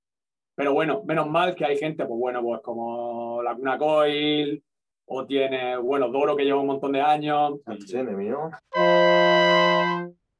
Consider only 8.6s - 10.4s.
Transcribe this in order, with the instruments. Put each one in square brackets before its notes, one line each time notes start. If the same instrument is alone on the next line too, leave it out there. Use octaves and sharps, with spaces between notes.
[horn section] F3 C5 [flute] D#5 [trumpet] B5